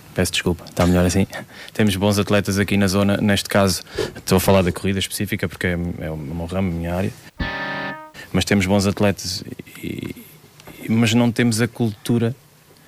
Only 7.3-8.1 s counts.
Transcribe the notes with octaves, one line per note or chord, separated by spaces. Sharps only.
D3 G3 C#4 D#4 A6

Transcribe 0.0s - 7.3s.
peço desculpa, está melhor assim. Temos bons atletas aqui na zona, neste caso estou a falar da corrida específica porque é, é o meu ramo, a minha área,